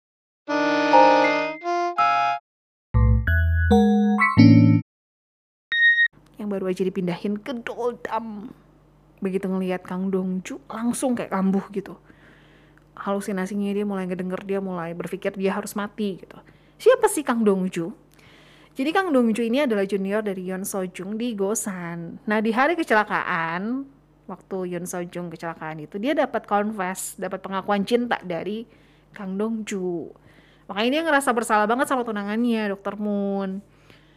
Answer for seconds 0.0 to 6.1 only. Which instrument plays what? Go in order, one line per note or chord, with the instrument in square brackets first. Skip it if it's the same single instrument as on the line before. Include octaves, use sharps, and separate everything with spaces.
[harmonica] D#3 D4 D#4
[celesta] C5 G#5 A#5
C7
[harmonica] F4
[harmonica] F5 G#5 [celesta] E6
[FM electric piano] B1 A2
E2 F#6 G#6
G#3 A#4 F#5
C6 C#6 E6 B6 C#7
A2 E3 A#3 C#4 D4
[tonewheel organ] A#6